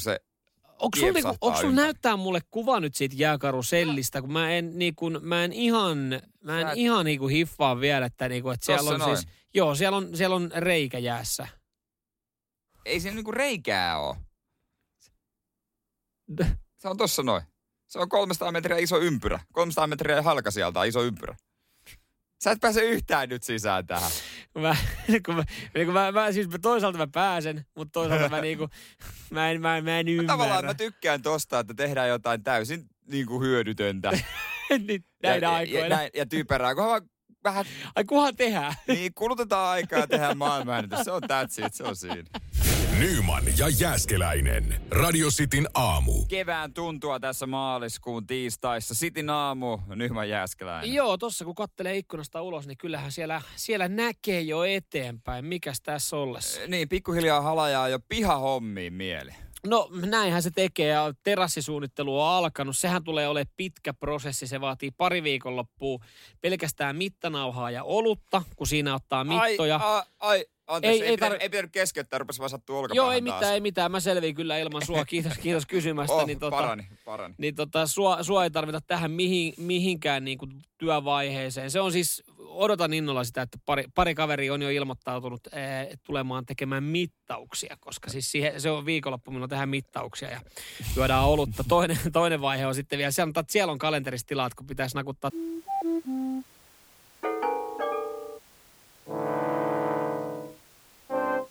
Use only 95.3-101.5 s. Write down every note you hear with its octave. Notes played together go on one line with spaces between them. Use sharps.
E4
G5
E4
C4
E4 G#4 A4 C5 C#5 F#5
C#4 A#4 B4 G#5 A#5 C#6
D4 A#4 D5 G5 D6
A4
A2 D3 E3 D#4 B4
C#2 C4 D4 C5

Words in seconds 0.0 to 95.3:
se... Onko sulla, niinku, ympäri. näyttää mulle kuva nyt siitä jääkarusellista, kun mä en, niinku, mä en ihan, mä en Sä ihan niinku hiffaa vielä, että, niinku, että siellä Tossa on siis, joo, siellä on, siellä on reikä jäässä. Ei siinä niinku reikää ole. Se on tossa noin. Se on 300 metriä iso ympyrä. 300 metriä halka sieltä iso ympyrä. Sä et pääse yhtään nyt sisään tähän. Kun mä, kun mä, niin mä, mä, siis mä toisaalta mä pääsen, mutta toisaalta mä, niinku, mä, en, mä, mä en ymmärrä. Tavallaan mä tykkään tosta, että tehdään jotain täysin niin kuin hyödytöntä. niin, näinä ja, aikoina. Ja, näin, ja typerää, kunhan vaan vähän Ai kuhan tehdään. niin kulutetaan aikaa ja tehdään. Se on that's it, se on siinä. Nyman ja Jääskeläinen. Radio Cityn aamu. Kevään tuntua tässä maaliskuun tiistaissa. Sitin aamu, Nyhman Jääskeläinen. Joo, tossa kun kattelee ikkunasta ulos, niin kyllähän siellä, siellä näkee jo eteenpäin. Mikäs tässä ollessa? Niin, pikkuhiljaa halajaa jo pihahommiin mieli. No näinhän se tekee ja terassisuunnittelu on alkanut. Sehän tulee olemaan pitkä prosessi. Se vaatii pari viikonloppua pelkästään mittanauhaa ja olutta, kun siinä ottaa mittoja. Ai, a, ai anteeksi, Ei- ei, ei pitänyt, tar- ei pitänyt keskeyttää, rupesi vaan sattua olkapäähän Joo, ei taas. mitään, ei mitään. Mä selviin kyllä ilman sua. Kiitos, kiitos kysymästä. Oh, niin tota, parani, parani. niin tota, sua, sua ei tarvita tähän mihin, mihinkään niin kuin työvaiheeseen. Se on siis, odotan innolla sitä, että pari, pari kaveri on jo ilmoittautunut ee, tulemaan tekemään mittauksia, koska siis siihen, se on viikonloppu, milloin tehdään mittauksia ja juodaan olutta. Toinen, toinen vaihe on sitten vielä, sanotaan, että siellä on kalenterissa tilat, kun pitäisi nakuttaa